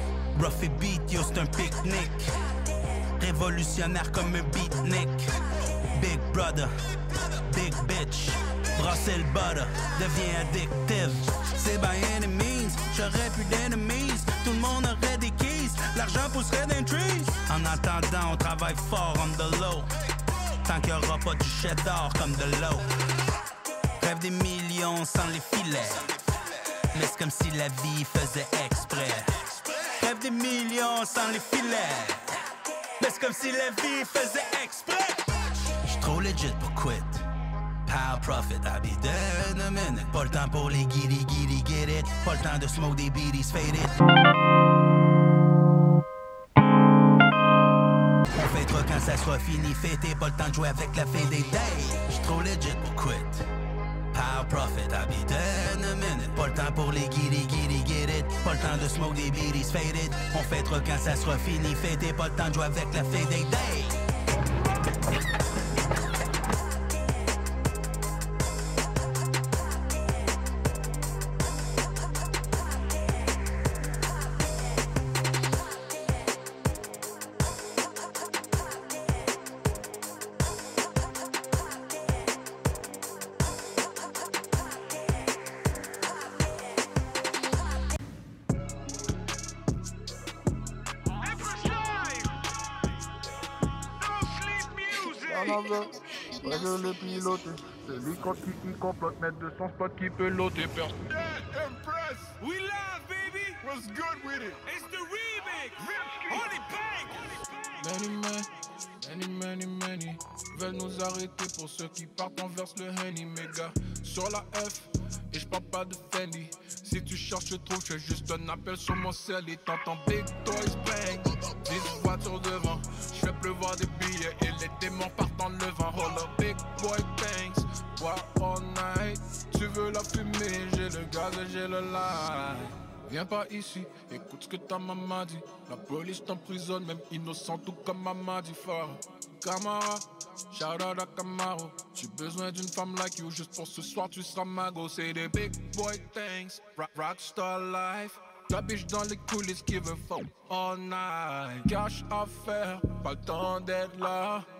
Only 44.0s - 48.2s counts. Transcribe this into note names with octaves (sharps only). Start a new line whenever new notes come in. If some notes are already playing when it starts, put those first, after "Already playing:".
Already playing: D3 F3 C4
F5
G5
D5 F5
C5 D#5
D3 G#3 C4
F5
C5 D#5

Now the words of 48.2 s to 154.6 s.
On fêtera quand ça sera fini fêté. Pas le temps de jouer avec la fin des days. J'suis trop legit pour quit. Power profit, I'll be there in a minute. Pas le temps pour les giddy giddy get it. Pas le temps de smoke des beaties faded. On fêtera quand ça sera fini fêté. Pas le temps de jouer avec la fin des days. Le pilote. Celui quand qui, qui complote mettre de son spot qui peut l'ôter personne. We live, baby! What's good with it? It's the remix! Holy bang! Many men, many many many veulent nous arrêter pour ceux qui partent en verse le Henny, mes gars. Sur la F, et je parle pas de Fendi. Si tu cherches, je trouve, je fais juste un appel sur mon cell et t'entends Big Toys Bang. 10 voitures devant, je fais pleuvoir des billets et les démons partent en levant. Hold up, Big Boy Banks, bois all night. Tu veux la fumée, j'ai le gaz et j'ai le light. Viens pas ici, écoute ce que ta maman dit. La police t'emprisonne, même innocent, tout comme maman dit fort. Camara, à Camaro. J'ai besoin d'une femme like you, juste pour ce soir tu seras ma go. C'est des big boy things, rock, rockstar life. Ta biche dans les coulisses qui veut fuck all night. Cash à faire, pas le temps d'être là.